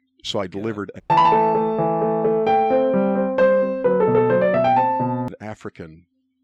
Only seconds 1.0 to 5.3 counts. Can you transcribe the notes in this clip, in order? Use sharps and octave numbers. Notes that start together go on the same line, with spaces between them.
E3 A5
B5
A5
A3
A3
E3
A3
A3
A3 G5
C4
G3
C4
G3 C5
C4
F#3 B4
A4
B2
A4
F#3 C5
D5
B2 E5
G5
C4 A5
B2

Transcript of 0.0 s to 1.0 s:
So I delivered yeah.